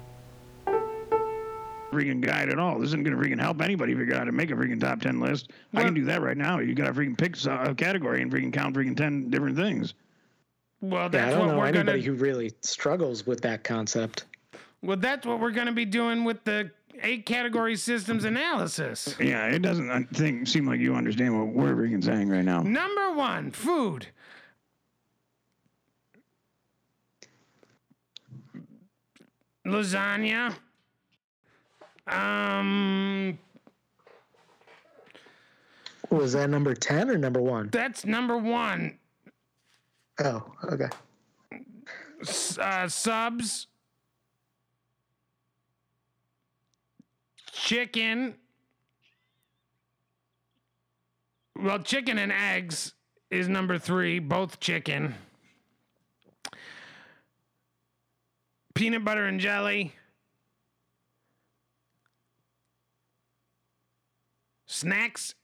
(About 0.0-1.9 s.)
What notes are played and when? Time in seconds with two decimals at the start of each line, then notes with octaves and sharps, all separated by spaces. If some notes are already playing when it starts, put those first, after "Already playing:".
Already playing: B2
0.67 G4
0.73 A4
1.12 A4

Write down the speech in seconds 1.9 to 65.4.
freaking guide at all. This isn't going to freaking help anybody figure out how to make a freaking top ten list. I can do that right now. You got to freaking pick a category and freaking count freaking ten different things. Well, Yeah, I that's don't what know we're anybody gonna. who really struggles with that concept. Well, that's what we're gonna be doing with the eight category systems analysis. Yeah, it doesn't I think seem like you understand what we're freaking saying right now. Number one, food. Lasagna. Um, Was that number 10 or number 1? that's number one. Oh, okay. S- Uh, subs. Chicken. Well, chicken and eggs is number three, both chicken. Peanut butter and jelly. Snacks